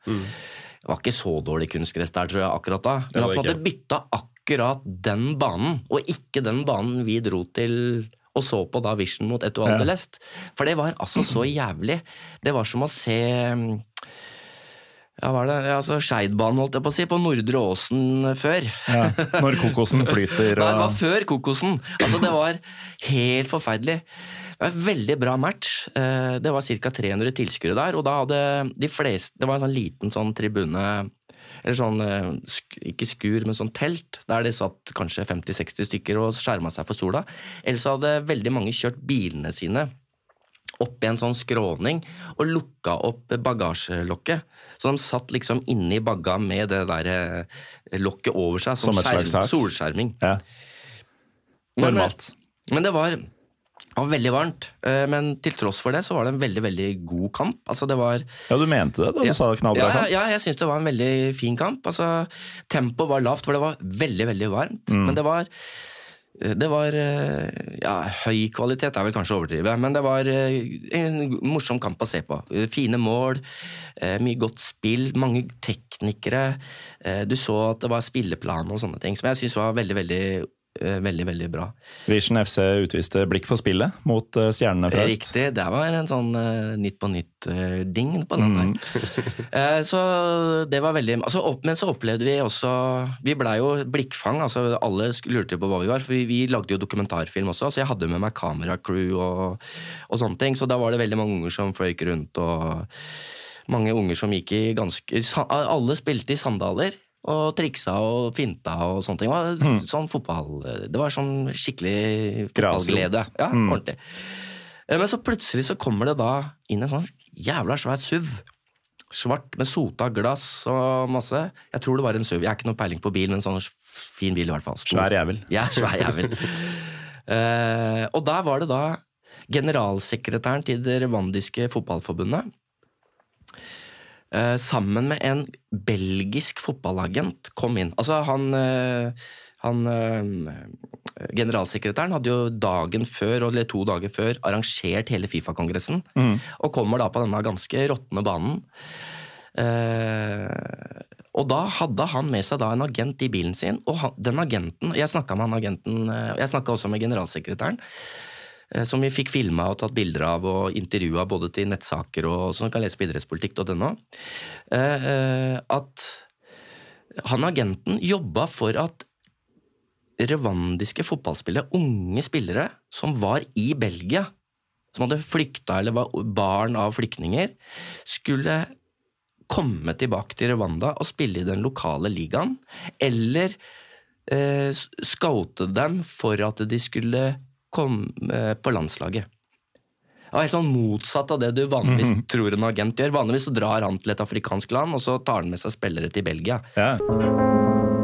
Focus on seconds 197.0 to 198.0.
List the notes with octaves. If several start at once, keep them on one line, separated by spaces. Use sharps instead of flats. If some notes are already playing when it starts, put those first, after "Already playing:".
Already playing: G#4
A2
C4
C4
G#3
A2
C4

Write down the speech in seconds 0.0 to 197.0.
Det var ikke så dårlig kunstgress der, tror jeg, akkurat da. Men at du hadde bytta akkurat den banen, og ikke den banen vi dro til og så på da Vision mot Etoile Ja. l'Est. For det var altså så jævlig. Det var som å se mm, ja, hva er det? Ja, altså Skeidbanen, holdt jeg på å si, på Nordre Åsen før. Ja. Når kokosen flyter Nei, det var før kokosen. Altså, det var helt forferdelig. Det var en veldig bra match. Eh, Det var ca. 300 tilskuere der, og da hadde de fleste Det var en sånn liten sånn tribune eller sånn, eh, ikke skur, men sånn telt, der det satt kanskje 50-60 stykker og skjerma seg for sola. Ellers så hadde veldig mange kjørt bilene sine opp i en sånn skråning og lukka opp bagasjelokket. Så de satt liksom inni bagga med det der eh, lokket over seg, Som et slags solskjerming. ja. Normalt. Men, Men det var, det var veldig varmt. eh, Men til tross for det så var det en veldig veldig god kamp. Altså det var Ja, du mente det da du ja, sa knallbra ja, kamp? ja, jeg syns det var en veldig fin kamp. Altså, Tempoet var lavt, for det var veldig, veldig varmt. Mm. Men det var det var eh, ja, høy kvalitet, er vel kanskje å overdrive, men det var eh, en morsom kamp å se på. Eh, Fine mål, eh, mye godt spill, mange teknikere. Eh, Du så at det var spilleplan og sånne ting, som jeg syns var veldig, veldig, eh, veldig, veldig bra. Vision FC utviste blikk for spillet mot eh, stjernene fra øst. Riktig, det var en sånn uh, Nytt på nytt-ding på den der. uh, så det var veldig altså, opp, Men så opplevde vi også Vi blei jo blikkfang, altså alle lurte på hva vi var, for vi, vi lagde jo dokumentarfilm også, så jeg hadde med meg kameracrew og, og sånne ting, så da var det veldig mange unger som fløyk rundt, og mange unger som gikk i ganske Alle spilte i sandaler. Og triksa og finta og sånne ting. Det var sånn fotball Det var sånn skikkelig fotballglede. Ja, mm. ordentlig. Eh, Men så plutselig så kommer det da inn en sånn jævla svær SUV. Svart med sota glass og masse. Jeg tror det var en SUV. Jeg har ikke noe peiling på bil, men en sånn fin bil i hvert fall. Stor. Svær jævel. Ja, svær jævel. uh, og der var det da generalsekretæren til det rwandiske fotballforbundet eh, sammen med en belgisk fotballagent kom inn. Altså han, eh, han eh, Generalsekretæren hadde jo dagen før, eller to dager før arrangert hele Fifa-kongressen, og kommer da på denne ganske råtne banen. Eh, og da hadde han med seg da en agent i bilen sin, og han, den agenten Jeg snakka med han agenten, eh, jeg snakka også med generalsekretæren, som vi fikk filma og tatt bilder av og intervjua både til nettsaker og som kan lese på idrettspolitikk.no, eh, eh, at han agenten jobba for at rwandiske fotballspillere, unge spillere som var i Belgia, som hadde flykta eller var barn av flyktninger, skulle komme tilbake til Rwanda og spille i den lokale ligaen, eller eh, scoute dem for at de skulle komme eh, på landslaget. Det var helt sånn motsatt av det du vanligvis tror en agent gjør. Vanligvis så drar han til et afrikansk land, og så tar han med seg spillere til Belgia. Ja.